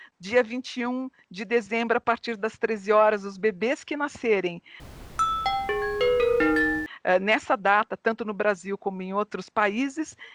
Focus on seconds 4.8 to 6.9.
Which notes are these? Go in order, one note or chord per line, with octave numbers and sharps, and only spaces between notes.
E6
G5
G#4
G#6
B4
A#4
D#4
A6